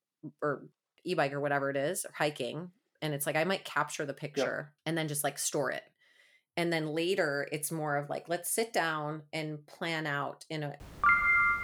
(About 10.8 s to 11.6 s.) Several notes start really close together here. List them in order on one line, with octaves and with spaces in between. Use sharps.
D6 F6 C7